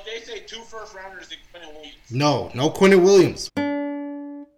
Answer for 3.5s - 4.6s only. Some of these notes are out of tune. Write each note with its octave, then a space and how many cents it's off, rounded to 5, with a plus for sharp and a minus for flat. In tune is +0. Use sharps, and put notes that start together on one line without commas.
D4 -40